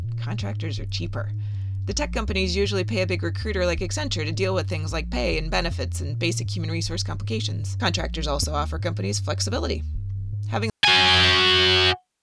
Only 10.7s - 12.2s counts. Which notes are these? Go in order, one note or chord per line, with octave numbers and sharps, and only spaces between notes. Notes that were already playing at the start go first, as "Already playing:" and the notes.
F#4 G#5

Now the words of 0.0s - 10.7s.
contractors are cheaper. The tech companies usually pay a big recruiter like Accenture to deal with things like pay and benefits and basic human resource complications. Contractors also offer companies flexibility having